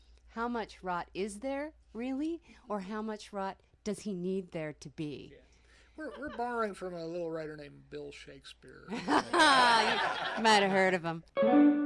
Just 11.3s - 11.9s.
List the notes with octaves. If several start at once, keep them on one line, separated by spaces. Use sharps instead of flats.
C#5
A3
B3
D4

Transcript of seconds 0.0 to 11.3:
How much rot is there really, or how much rot does he need there to be? We're, we're borrowing from a little writer named Bill Shakespeare. You might have heard of him.